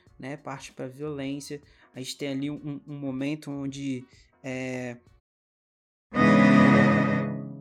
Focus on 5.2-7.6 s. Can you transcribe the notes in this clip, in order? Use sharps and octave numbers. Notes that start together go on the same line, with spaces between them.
G#2 C#3 E3 B3 D4 D#5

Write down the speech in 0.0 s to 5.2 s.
né? Parte para violência. A gente tem ali um, um momento onde é,